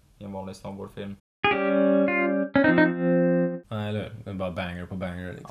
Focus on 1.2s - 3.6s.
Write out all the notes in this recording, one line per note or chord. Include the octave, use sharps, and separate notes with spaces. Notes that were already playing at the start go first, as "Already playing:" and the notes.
G#4
G3 C#4 G4
F4
C#4
F3 C4 D#4
D#4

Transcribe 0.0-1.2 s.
i en vanlig snowboardfilm.